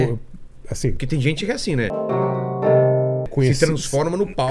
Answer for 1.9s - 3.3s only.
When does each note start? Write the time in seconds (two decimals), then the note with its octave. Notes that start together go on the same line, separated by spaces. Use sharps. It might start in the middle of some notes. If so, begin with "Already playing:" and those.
Already playing: D#3 G3 A3 C4
2.09 C3 F#3 F#4
2.22 G4
2.34 F#4
2.62 C3 D#3 G3 A4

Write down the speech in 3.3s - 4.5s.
Conheci- Se transforma no palco.